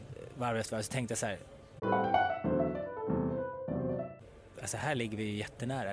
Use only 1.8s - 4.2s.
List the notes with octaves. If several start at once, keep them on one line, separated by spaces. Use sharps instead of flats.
A2 G3 C4 B4
F#5
G5
F#5
E5
E2 D3 F#3 C5
E5
D5
B4
A4
E2 C3 G3 C4
C5
B4
C5
E2 C3 F#3 D5
C5
D5
E5